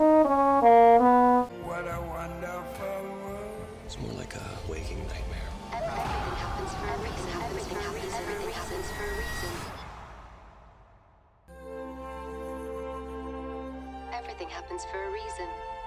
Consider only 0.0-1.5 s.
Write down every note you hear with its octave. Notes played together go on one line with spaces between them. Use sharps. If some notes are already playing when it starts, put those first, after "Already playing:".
Already playing: D#4
C#4
A#3
B3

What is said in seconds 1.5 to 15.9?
what a wonderful world. It's more like a waking nightmare. Everything happens for a reason. Everything happens, everything happens for a reason. Everything happens for a reason.